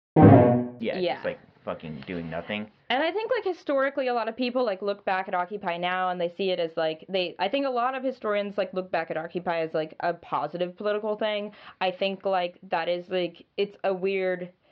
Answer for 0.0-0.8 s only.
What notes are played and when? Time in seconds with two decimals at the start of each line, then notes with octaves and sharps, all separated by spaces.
0.16 D#3
0.22 G2
0.28 C#3
0.33 B2